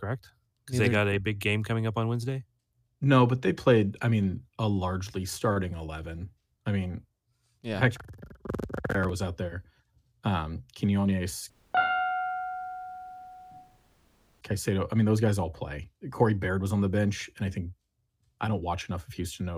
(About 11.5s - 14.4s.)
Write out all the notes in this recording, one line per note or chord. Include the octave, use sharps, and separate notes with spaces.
F#5 F6